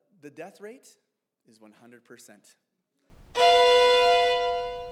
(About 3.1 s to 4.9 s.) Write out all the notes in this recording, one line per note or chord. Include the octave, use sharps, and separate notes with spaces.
B4 F5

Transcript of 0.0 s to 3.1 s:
the death rate is 100%.